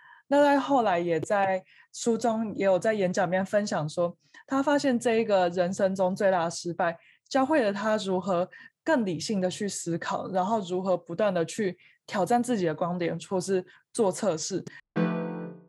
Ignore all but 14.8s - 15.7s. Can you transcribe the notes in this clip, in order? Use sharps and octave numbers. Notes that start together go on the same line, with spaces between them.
D3 F3 A3 D#4 G4 B4